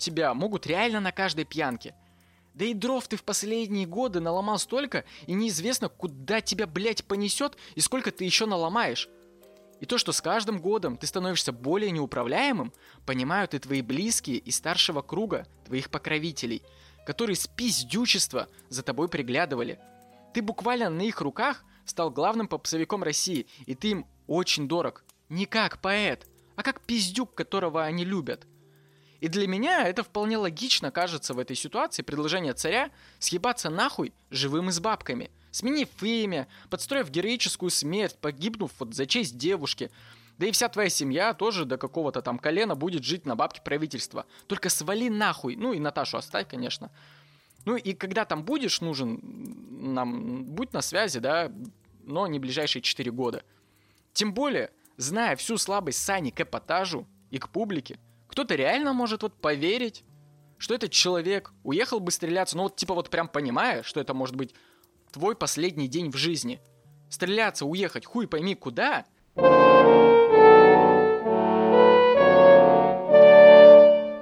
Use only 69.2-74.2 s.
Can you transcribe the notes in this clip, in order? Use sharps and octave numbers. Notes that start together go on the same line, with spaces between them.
D#2 D3 F3 A#3 C#4 C5
A#4
G2 D#3 F#3 B3 A4
A4
A2 F#3 A3
B4
F2 D3 F#3 A#3 C#5
D3 F#3 A3 D4 D5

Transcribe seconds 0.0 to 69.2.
тебя могут реально на каждой пьянке. Да и дров ты в последние годы наломал столько, и неизвестно, куда тебя, блядь, понесет, и сколько ты еще наломаешь. И то, что с каждым годом ты становишься более неуправляемым, понимают и твои близкие из старшего круга, твоих покровителей, которые с пиздючества за тобой приглядывали. Ты буквально на их руках стал главным попсовиком России, и ты им очень дорог. Не как поэт, а как пиздюк, которого они любят. И для меня это вполне логично кажется в этой ситуации предложение царя съебаться нахуй живым и с бабками, сменив имя, подстроив героическую смерть, погибнув вот за честь девушки. Да и вся твоя семья тоже до какого-то там колена будет жить на бабке правительства. Только свали нахуй. Ну и Наташу оставь, конечно. Ну и когда там будешь нужен нам, будь на связи, да, но не ближайшие 4 года. Тем более, зная всю слабость Сани к эпатажу и к публике, кто-то реально может вот поверить, что этот человек уехал бы стреляться, ну вот типа вот прям понимая, что это может быть твой последний день в жизни. Стреляться, уехать, хуй пойми куда,